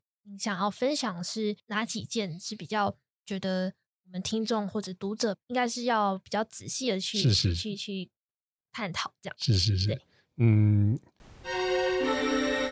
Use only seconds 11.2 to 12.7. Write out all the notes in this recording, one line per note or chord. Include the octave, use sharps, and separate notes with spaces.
F#4 C5 A#5
C4 D4 A4 A#6